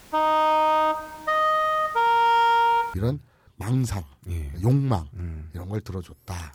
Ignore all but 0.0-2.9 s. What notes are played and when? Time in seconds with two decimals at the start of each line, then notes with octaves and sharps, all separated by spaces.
0.13 D#4
1.28 D#5
1.95 A#4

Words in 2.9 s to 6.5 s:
이런 망상, 예. 욕망 음. 이런 걸 들어줬다.